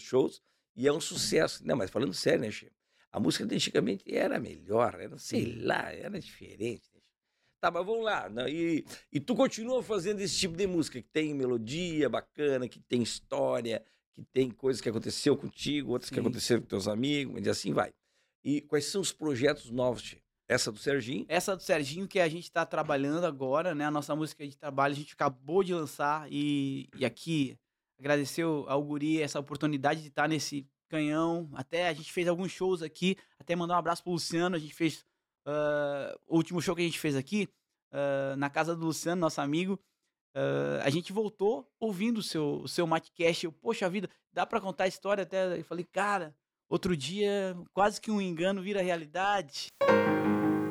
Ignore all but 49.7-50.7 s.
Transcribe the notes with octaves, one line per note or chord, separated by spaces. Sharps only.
C#5
G#2 A#4 C5
D#3
G#2
D#3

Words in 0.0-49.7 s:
shows e é um sucesso. Não, mas falando sério, né, Che? A música antigamente era melhor, era, sei lá, era diferente. Tá, mas vamos lá. né? E, e tu continua fazendo esse tipo de música que tem melodia bacana, que tem história, que tem coisas que aconteceu contigo, outras que Sim. aconteceram com teus amigos, e assim vai. E quais são os projetos novos, Che? Essa do Serginho? Essa do Serginho que a gente tá trabalhando agora, né? A nossa música de trabalho, a gente acabou de lançar e, e aqui agradecer ao Guri essa oportunidade de estar nesse canhão. Até a gente fez alguns shows aqui, até mandar um abraço pro Luciano, a gente fez ah, o último show que a gente fez aqui, ah, na casa do Luciano, nosso amigo. ah, a gente voltou ouvindo o seu, o seu Matcast. Eu, poxa vida, dá pra contar a história até. Eu falei, cara, outro dia quase que um engano vira realidade.